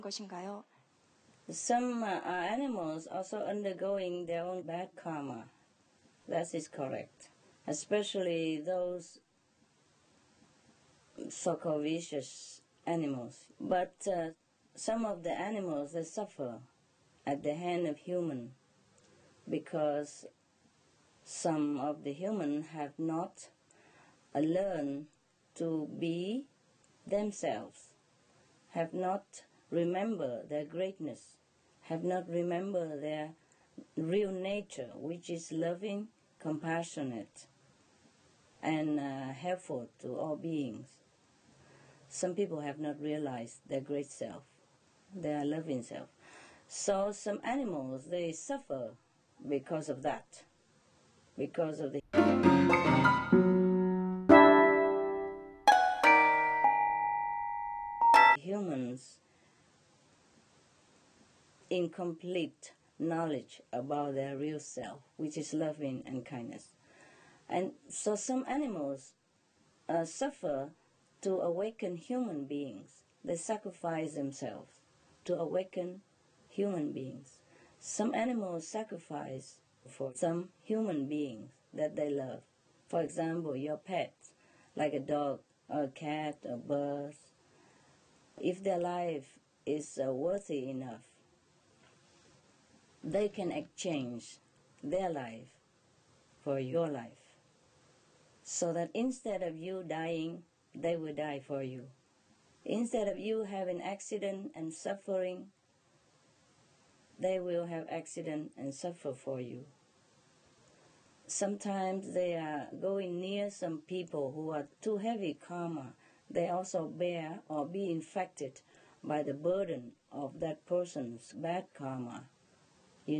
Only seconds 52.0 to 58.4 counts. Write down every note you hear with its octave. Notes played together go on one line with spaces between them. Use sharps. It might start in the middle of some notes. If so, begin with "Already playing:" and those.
G2 A3 D4 D#4 F4
C4
F#2 C#3 F3
C5 A5 D#6 C#7
F#2 C3 D#3
B5 D#6 F6
F#3
D4 E4 G4 E5
F#5 G#5
D#3 D5 A#5 B6 D7
G#5
A#5
B2 A5 A#5 E6 B6